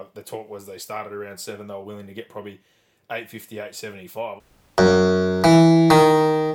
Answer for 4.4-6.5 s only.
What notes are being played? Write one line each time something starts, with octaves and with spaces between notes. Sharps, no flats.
F#2
E3
D#3